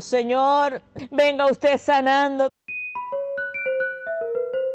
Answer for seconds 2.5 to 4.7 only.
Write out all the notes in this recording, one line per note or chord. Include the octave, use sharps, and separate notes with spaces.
D#7
B5
C#5
F#6
D7
C5
F#6
E5
A#4
B4
C5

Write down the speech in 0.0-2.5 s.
Señor. Venga usted sanando